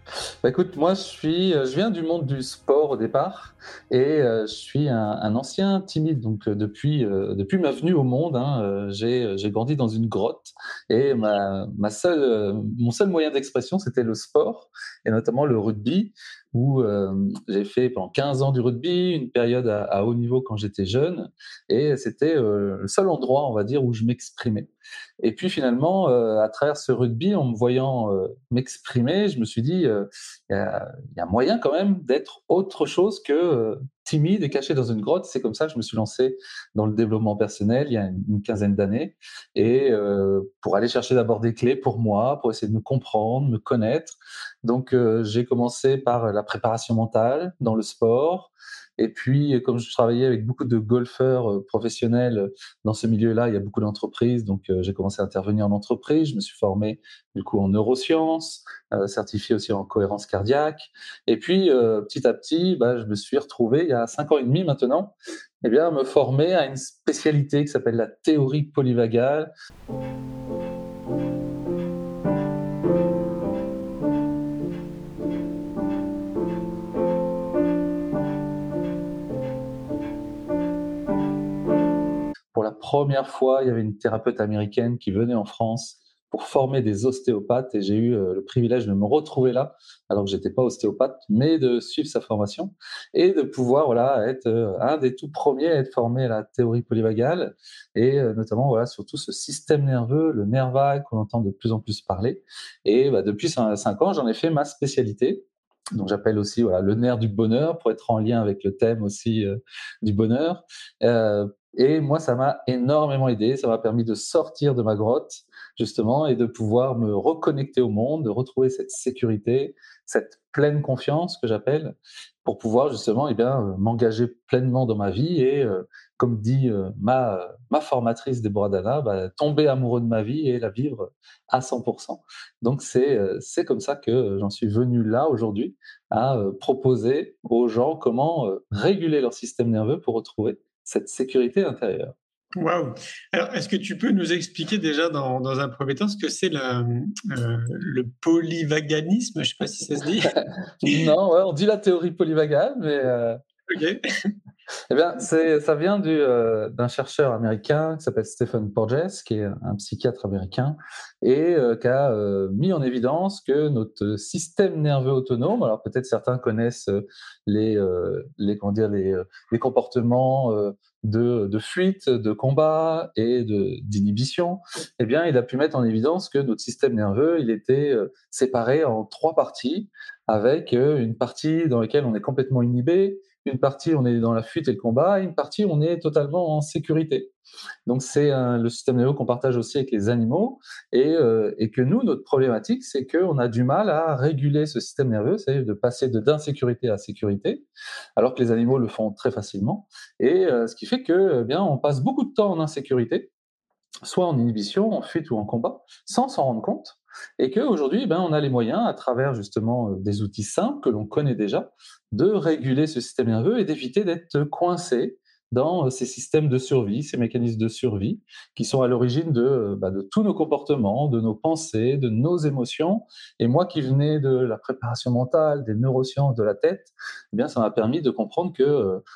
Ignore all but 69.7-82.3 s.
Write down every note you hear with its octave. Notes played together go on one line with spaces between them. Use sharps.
C3 A3 C4
F3 A3 C4
C3 F3 A3 D4
F3 C4
D3 G3 D4
A2 F3 A3 C4
A2 G3 C4
D3 A3 D4
D3 F3 A3
A2 F3 A3 D4
A2 G3 D4
A2 F3 A3
F3 A3 C4
F3 D4
D3 G3 D4
F3 D4
C3 A3 C4
A2 A3 D4
F3 D4
D3 G3 D4
F3 A3 D4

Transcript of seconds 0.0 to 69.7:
Bah, écoute, moi je suis, euh, je viens du monde du sport au départ et euh, je suis un, un ancien timide. Donc depuis, depuis ma venue au monde, hein, j'ai, grandi dans une grotte et ma, ma seule, mon seul moyen d'expression c'était le sport et notamment le rugby où euh, j'ai fait pendant 15 ans du rugby, une période à, haut niveau quand j'étais jeune et c'était euh, le seul endroit, on va dire, où je m'exprimais. Et puis finalement, euh, à travers ce rugby, en me voyant euh, m'exprimer, je me suis dit, euh, il y, y a moyen quand même d'être autre chose que timide et caché dans une grotte. C'est comme ça que je me suis lancé dans le développement personnel il y a une, quinzaine d'années, et pour aller chercher d'abord des clés pour moi, pour essayer de me comprendre, me connaître. Donc j'ai commencé par la préparation mentale dans le sport. Et puis, comme je travaillais avec beaucoup de golfeurs euh, professionnels euh, dans ce milieu-là, il y a beaucoup d'entreprises. Donc, euh, j'ai commencé à intervenir en entreprise. Je me suis formé du coup en neurosciences, euh, certifié aussi en cohérence cardiaque. Et puis, petit à petit, bah, je me suis retrouvé il y a cinq ans et demi maintenant, eh bien, à me former à une spécialité qui s'appelle la théorie polyvagale.